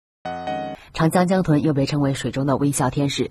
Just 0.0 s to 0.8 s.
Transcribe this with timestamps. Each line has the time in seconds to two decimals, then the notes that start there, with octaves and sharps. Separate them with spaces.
0.25 F2 D#5 F#5
0.47 D#3 G#3 C#4 D#5 F#5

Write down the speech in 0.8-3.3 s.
长江江豚又被称为水中的微笑天使。